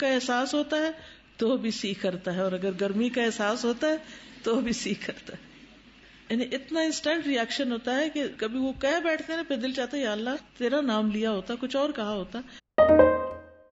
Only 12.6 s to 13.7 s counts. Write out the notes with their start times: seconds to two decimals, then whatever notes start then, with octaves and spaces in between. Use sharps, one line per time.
12.78 D#5
12.89 D#4
12.99 C5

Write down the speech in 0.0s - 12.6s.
کا احساس ہوتا ہے تو بھی سی کرتا ہے اور اگر گرمی کا احساس ہوتا ہے تو بھی سی کرتا ہے۔ یعنی اتنا انسٹنٹ ریئیکشن ہوتا ہے کہ کبھی وہ کہہ بیٹھتے ہیں نا، پھر دل چاہتا ہے، یا اللہ، تیرا نام لیا ہوتا، کچھ اور کہا ہوتا،